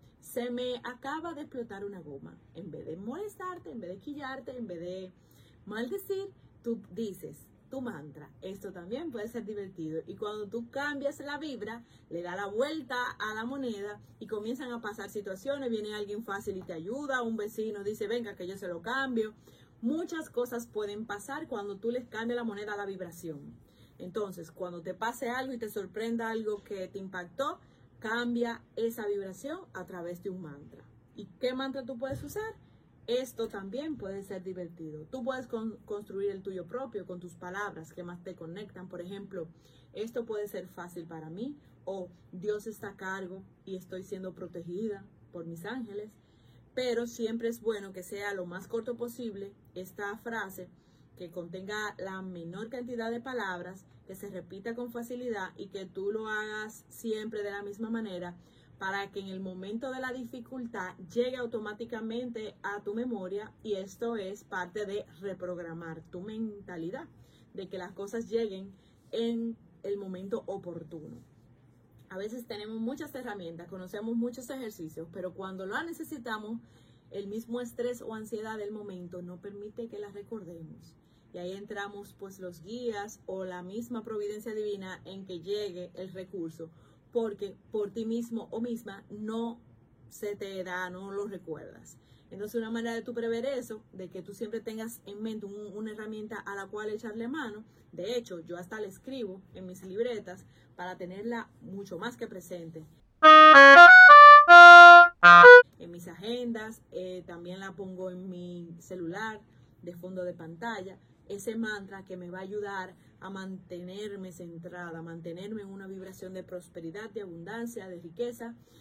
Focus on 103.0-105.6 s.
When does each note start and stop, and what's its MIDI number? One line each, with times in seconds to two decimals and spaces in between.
103.24 103.53 63
103.54 103.74 61
103.76 103.85 65
103.87 104.04 78
104.09 104.36 74
104.49 104.98 65
105.23 105.41 53
105.43 105.56 71